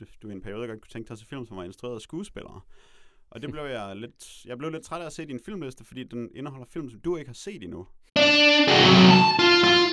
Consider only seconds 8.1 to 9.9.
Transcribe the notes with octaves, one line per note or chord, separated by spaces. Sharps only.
D4
F#4 G#4
C3 F#3
A5
F4
F4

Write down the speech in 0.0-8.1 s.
du i en periode godt kunne tænke dig at se film, som var instrueret af skuespillere. Og det blev jeg lidt, jeg blev lidt træt af at se din filmliste, fordi den indeholder film, som du ikke har set endnu.